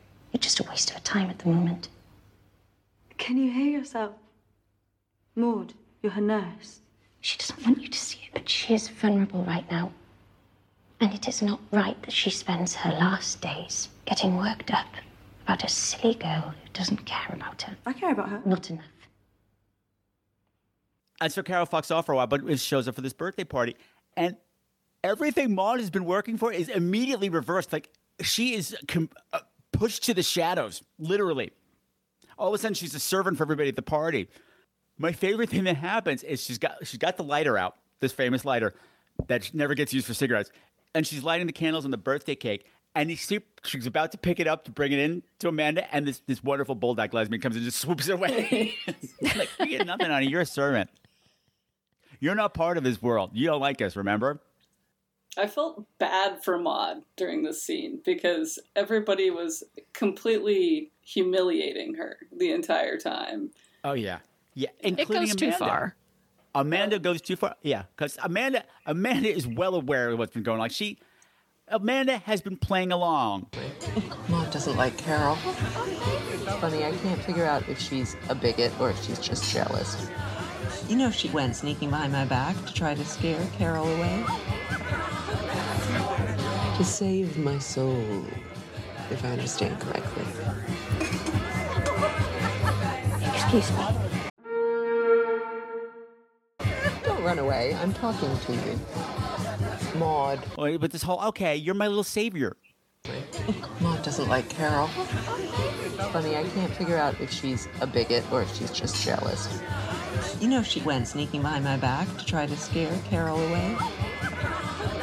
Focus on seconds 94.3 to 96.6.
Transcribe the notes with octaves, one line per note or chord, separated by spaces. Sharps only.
A#3 A#4